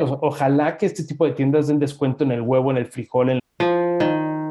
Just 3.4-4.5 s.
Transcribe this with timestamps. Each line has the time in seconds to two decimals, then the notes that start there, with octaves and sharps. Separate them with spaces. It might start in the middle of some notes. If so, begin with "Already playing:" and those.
3.60 F3
4.00 D#3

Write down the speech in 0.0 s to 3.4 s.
ojalá que este tipo de tiendas den descuento en el huevo, en el frijol, en